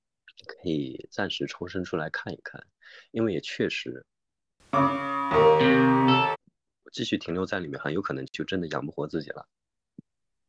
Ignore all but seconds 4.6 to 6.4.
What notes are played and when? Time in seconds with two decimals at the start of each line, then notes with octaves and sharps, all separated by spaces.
4.73 C#3 D6
5.31 D#2 A#3
5.61 C3
6.08 A4